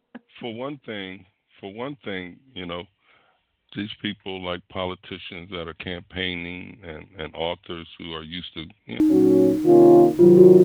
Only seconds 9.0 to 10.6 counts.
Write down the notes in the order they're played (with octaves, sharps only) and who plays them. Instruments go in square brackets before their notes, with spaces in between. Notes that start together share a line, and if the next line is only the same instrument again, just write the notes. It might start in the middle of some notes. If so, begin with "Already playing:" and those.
Already playing: [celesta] D#4
[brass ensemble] A#2 F#3 C#4 F#4
C3 D#3 A#3 C#4 F4
[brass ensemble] C3 D#3 F#3 [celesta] F4
[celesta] F#4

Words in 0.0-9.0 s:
For one thing, for one thing, you know, these people like politicians that are campaigning and, and authors who are used to, you